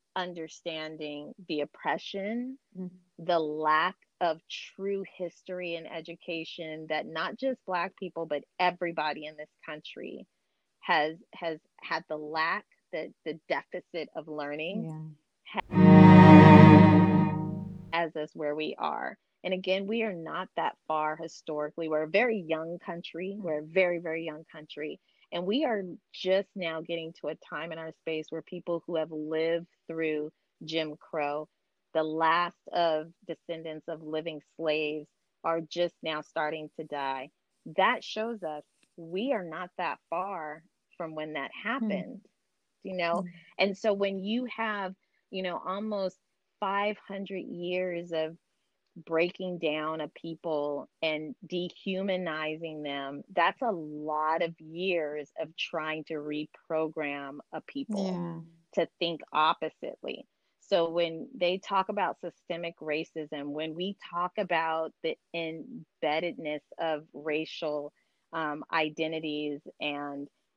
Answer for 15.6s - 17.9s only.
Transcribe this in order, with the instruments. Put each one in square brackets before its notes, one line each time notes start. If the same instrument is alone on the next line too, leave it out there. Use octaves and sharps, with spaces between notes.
[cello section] G#2 D#3 F#3 D#4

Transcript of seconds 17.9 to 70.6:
has us where we are. And again, we are not that far historically. We're a very young country. Mm-hmm. We're a very, very young country. And we are just now getting to a time in our space where people who have lived through Jim Crow, the last of descendants of living slaves, are just now starting to die. That shows us we are not that far from when that hmm. happened, mm-hmm. you know? Mm-hmm. And so when you have you know, almost 500 years of breaking down a people and dehumanizing them that's a lot of years of trying to reprogram a people yeah. to think oppositely so when they talk about systemic racism when we talk about the embeddedness of racial um, identities and